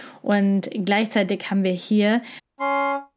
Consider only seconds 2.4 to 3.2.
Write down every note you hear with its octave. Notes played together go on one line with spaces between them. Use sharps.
C#4 C6